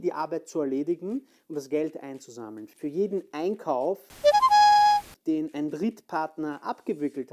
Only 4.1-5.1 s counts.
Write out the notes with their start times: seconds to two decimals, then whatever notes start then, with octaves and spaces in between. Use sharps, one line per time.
4.24 D5
4.33 G#5
4.41 C6
4.50 G#5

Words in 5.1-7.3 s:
den ein Drittpartner abgewickelt